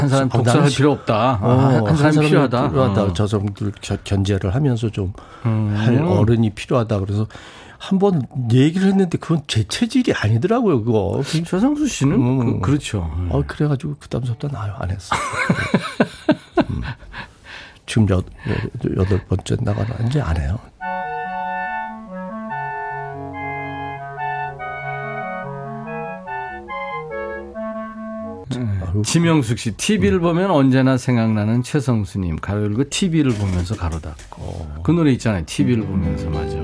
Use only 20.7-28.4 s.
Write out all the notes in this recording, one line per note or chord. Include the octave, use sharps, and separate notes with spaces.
F#3 F#5 A5
D#3
F#3
F#3
A3
A3
F#3
A3
C#3 F#5 A5
C#3
C#3
F#2
C#3 G#5 C6
F#2
C#3
C#3
C#3 F#5 A5
D#2
C#3 D#5 F#5
C#3
A3
F#3
C#3
A3
D#3 E5 G#5
F#3
C3 F#5 A5
C#2
F#3 G#5 C6
D#3
C#2 A4 C#5
C#2
A3
A3
A3
F#2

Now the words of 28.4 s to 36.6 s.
아유, 지명숙 씨 TV를 보면 언제나 생각나는 최성수님 열고 TV를 보면서 가로 닫고 그 노래 있잖아요. TV를 보면서 맞아.